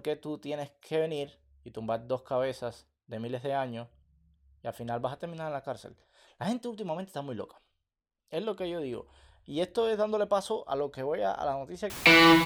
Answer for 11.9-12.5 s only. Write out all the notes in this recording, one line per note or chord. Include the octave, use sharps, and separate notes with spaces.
E3